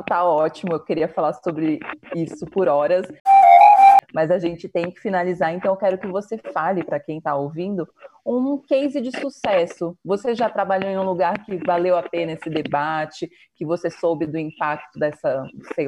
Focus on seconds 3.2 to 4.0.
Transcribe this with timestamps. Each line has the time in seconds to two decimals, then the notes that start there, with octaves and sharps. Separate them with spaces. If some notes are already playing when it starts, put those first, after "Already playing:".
3.27 G5
3.43 F5
3.59 G#5
3.76 G5